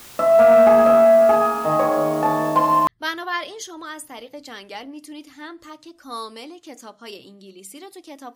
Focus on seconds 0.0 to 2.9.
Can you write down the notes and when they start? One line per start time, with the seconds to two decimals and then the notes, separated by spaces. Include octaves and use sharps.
0.19 E5
0.39 A#3
0.67 G#4
0.86 E5
1.29 G#4
1.65 D#3
1.79 C#5
2.23 A5
2.56 C6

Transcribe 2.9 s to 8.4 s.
بنابراین شما از طریق جنگل می‌تونید هم pack کامل کتاب های انگلیسی رو تو کتاب